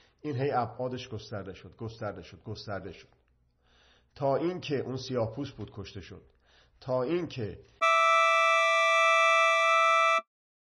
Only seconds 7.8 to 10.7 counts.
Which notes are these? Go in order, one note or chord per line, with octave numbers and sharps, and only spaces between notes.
E5 D6 E6